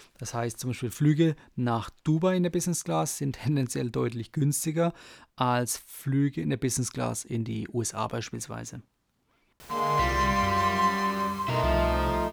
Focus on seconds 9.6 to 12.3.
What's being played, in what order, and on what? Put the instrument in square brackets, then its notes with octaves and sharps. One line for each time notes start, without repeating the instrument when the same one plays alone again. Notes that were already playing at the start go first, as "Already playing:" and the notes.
[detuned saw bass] D3 [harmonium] G#3 A#3 [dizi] C6
[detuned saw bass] C2 [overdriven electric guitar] G3 [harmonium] F4
[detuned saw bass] F#2
[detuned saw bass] B2 [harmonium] A3 D#4 [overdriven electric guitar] E4 A#4
[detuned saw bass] C2 [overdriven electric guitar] F3